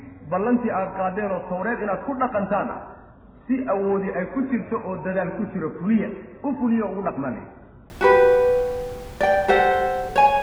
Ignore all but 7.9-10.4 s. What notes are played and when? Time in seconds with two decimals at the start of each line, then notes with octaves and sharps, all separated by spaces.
8.01 F#4 G4 B4
9.21 D5 G5
9.48 G4 A4 C5 F#5
10.16 C#5 G#5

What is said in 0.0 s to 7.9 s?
ballantii aad qaadeen oo tawreed inaad ku dhaqantaan si awoodi ay ku jirto oo dadaal ku jiro fuliya u fuliya ugu dhaqmaan